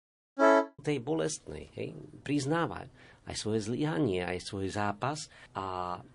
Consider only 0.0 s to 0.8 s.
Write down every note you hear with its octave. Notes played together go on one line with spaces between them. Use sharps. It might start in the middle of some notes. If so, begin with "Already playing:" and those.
C#4 E4 A4